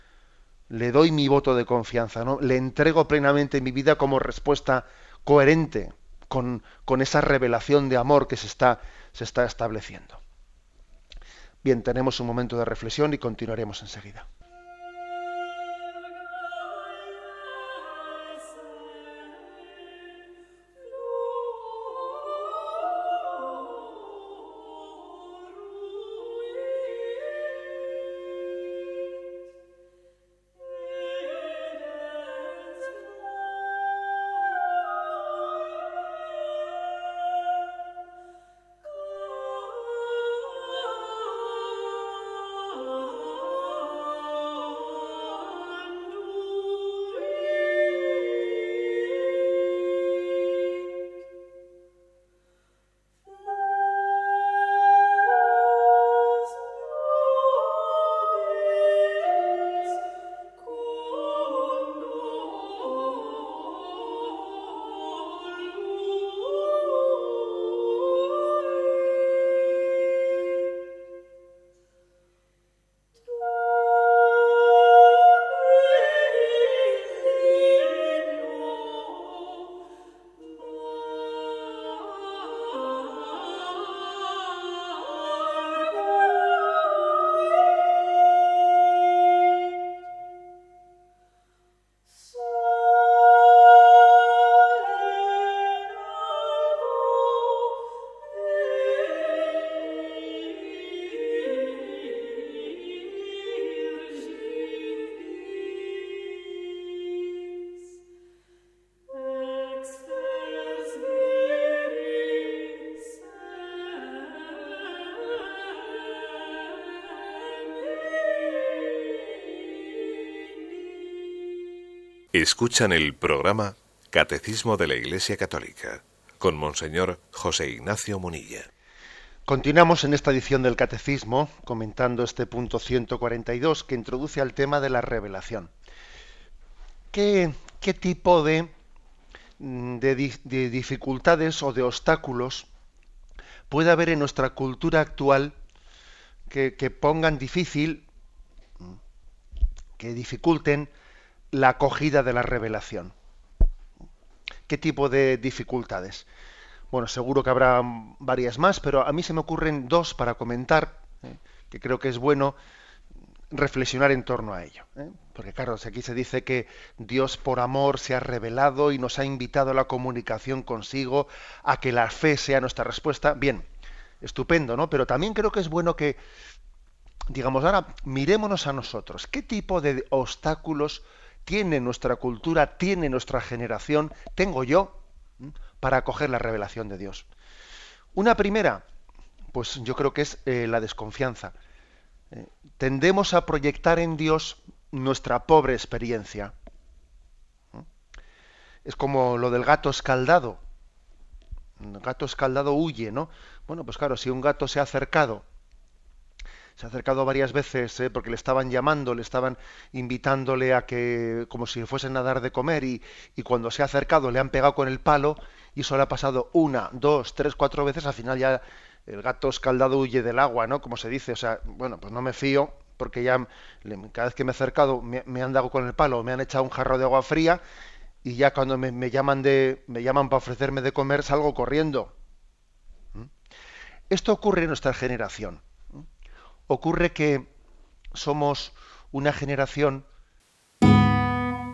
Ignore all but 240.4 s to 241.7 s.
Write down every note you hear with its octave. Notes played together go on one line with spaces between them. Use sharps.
D2 G#2 B3